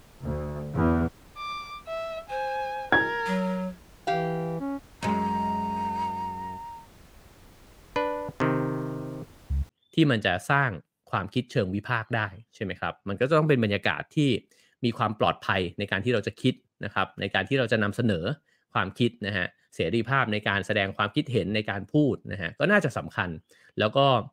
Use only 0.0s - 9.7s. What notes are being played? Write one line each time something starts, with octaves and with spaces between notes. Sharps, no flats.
D2
E2
D6
E5
C5 G#5
A#4 G#6
F#3
E3 G4 F5
C#4
F#2 G#3 A#5
D4 B4
C3 D#3
C#2